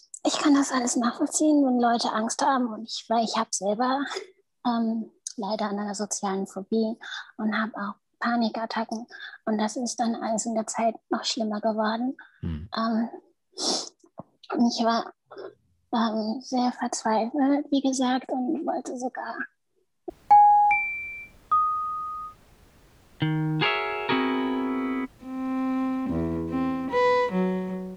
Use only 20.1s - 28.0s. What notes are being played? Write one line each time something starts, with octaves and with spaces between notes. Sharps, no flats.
G#5
D7
D#6
D#3
F#4 G#4 A#4 C5 C#5 E5
B3 C4 E4 F#4 G#4 A#4
C4
E2
C4
B4
F#3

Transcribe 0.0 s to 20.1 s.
ich kann das alles nachvollziehen, wenn Leute Angst haben und ich, weil ich habe selber ähm, leider an einer sozialen Phobie und habe auch Panikattacken. Und das ist dann alles in der Zeit noch schlimmer geworden. Hm. Ähm, und ich war ähm, sehr verzweifelt, wie gesagt, und wollte sogar